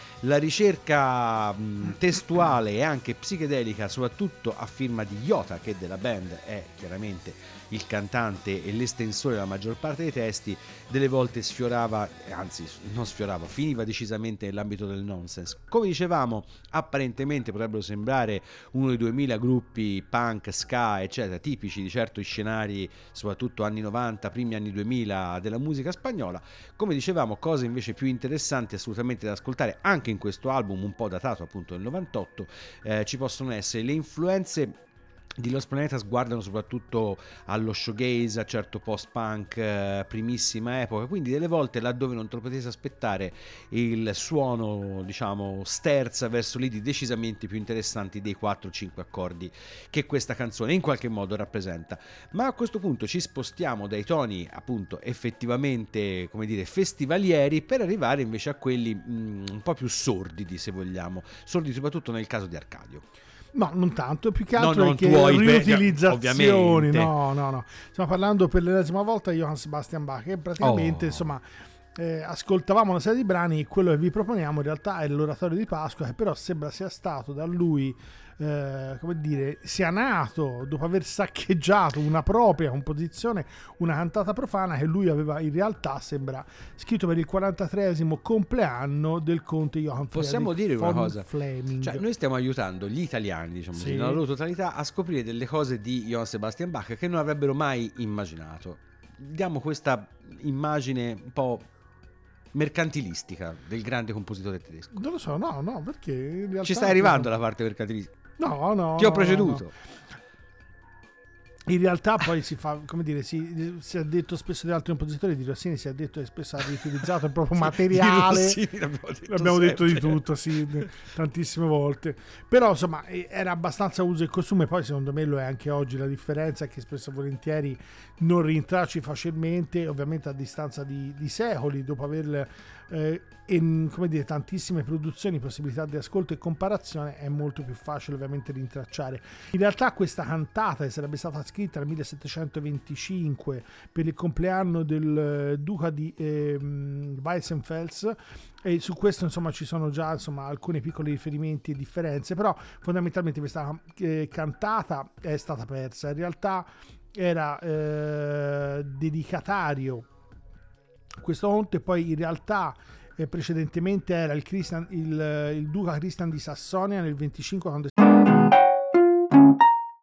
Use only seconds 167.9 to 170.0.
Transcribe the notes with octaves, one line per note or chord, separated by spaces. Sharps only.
G#3 A#3 B3 D4
B2 D#3 G#3 B3
C#5 F#5 G5
F4
D2 C#4
A#5